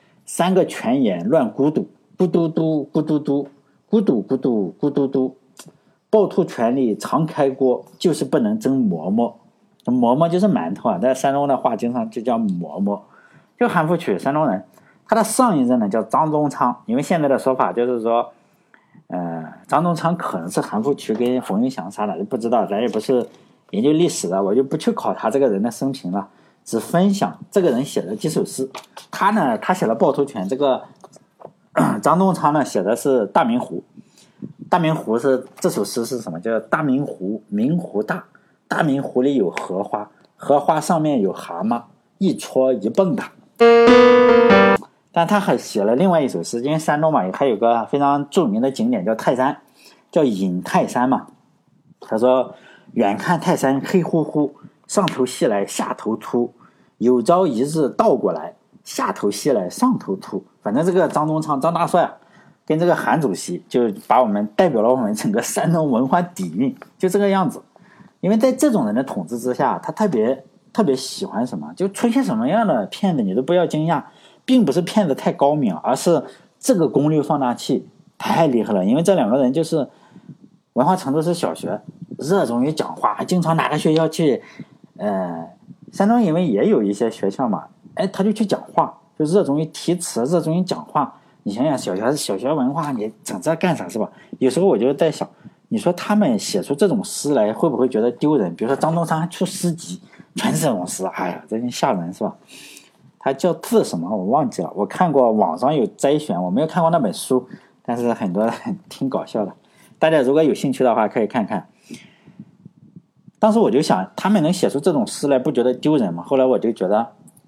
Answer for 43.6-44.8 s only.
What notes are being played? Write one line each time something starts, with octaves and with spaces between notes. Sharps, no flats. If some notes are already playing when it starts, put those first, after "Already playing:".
Already playing: A#3
B3
A#3
G3